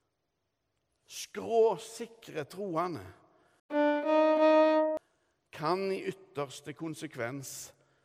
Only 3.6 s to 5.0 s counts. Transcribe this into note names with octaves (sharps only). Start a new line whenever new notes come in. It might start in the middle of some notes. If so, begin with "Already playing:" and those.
D4
D#4
D#4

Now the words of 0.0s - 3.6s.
Skråsikre troende